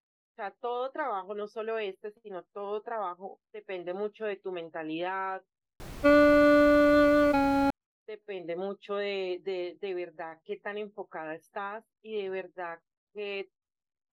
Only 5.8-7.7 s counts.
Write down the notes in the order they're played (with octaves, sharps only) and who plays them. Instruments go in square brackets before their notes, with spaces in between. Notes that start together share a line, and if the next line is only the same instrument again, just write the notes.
[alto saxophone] D4
C#4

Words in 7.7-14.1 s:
depende mucho de, de, de verdad qué tan enfocada estás y de verdad qué